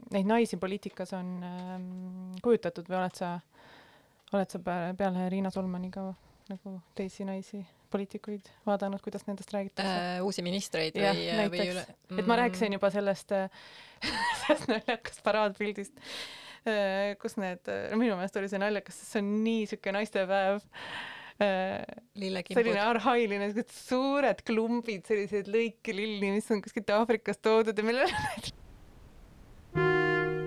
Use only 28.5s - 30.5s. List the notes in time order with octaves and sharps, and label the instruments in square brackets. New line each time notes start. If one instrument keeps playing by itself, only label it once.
[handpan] D#3 F#4 [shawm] F4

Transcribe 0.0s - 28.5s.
neid naisi poliitikas on ähm, kujutatud või oled sa, oled sa peale, Riina Solmani ka nagu teisi naisi, poliitikuid vaadanud, kuidas nendest räägitakse? äh, uusi ministreid jah, või, või näiteks üle, et ma rääkisin juba sellest, sellest naljakast paraadpildist, kus need, minu meelest oli see naljakas, sest see on nii niisugune naistepäev. Lillekimbud selline arhailine, suured klumbid, selliseid lõikelilli, mis on kuskilt Aafrikast toodud ja millel on